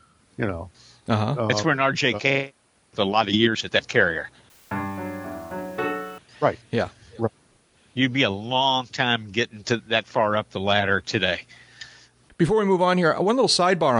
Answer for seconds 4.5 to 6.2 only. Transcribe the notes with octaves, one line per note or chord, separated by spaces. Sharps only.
G2
F#3
E2
F#3
F#3 F#4 A4